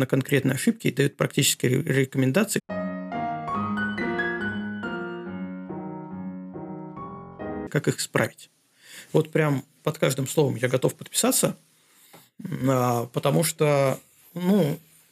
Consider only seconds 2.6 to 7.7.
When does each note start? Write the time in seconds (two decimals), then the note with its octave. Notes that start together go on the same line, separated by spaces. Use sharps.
2.69 F#2 D#5
3.12 D#3 A#3 D#4 F5
3.48 C#6
3.55 G#2 D#6
3.77 F#6
3.98 F3 A#3 B6
4.18 G#6
4.40 G#2 F#6
4.83 F3 A#3 F6
5.26 F#2
5.69 D#3 F#3
6.11 F#2
6.54 D#3 F#3
6.96 F1 C#6
7.39 D#2 D#3 G#3 B3 D#5